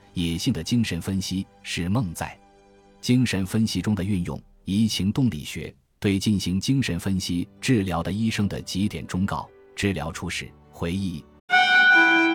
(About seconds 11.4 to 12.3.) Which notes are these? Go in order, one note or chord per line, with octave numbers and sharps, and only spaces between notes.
F#5 G5
E4 G5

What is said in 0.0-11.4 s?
野性的精神分析是梦在精神分析中的运用，移情动力学对进行精神分析治疗的医生的几点忠告，治疗初始回忆、